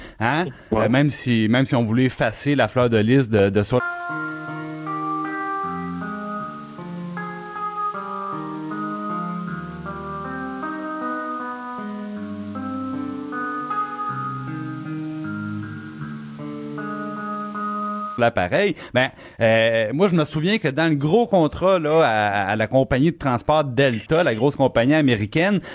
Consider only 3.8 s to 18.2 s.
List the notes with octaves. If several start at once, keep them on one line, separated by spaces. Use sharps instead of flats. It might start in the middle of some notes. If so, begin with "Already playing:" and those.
Already playing: F4
D#3
D#3
G4
G4
F2
G#3
D2
F3
G#4
G#4
G3
D#3
G#3
F3
D#2
G3
C4
D#4
B3
B3
G#3
G2
C4
D3
B3
G#4
C2
D#3
D#3
G#2
D2
D2
D3
G#3
G#3
G#3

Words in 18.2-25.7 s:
l'appareil, ben euh, moi je me souviens que dans le gros contrat là à, à la compagnie de transport Delta, la grosse compagnie américaine,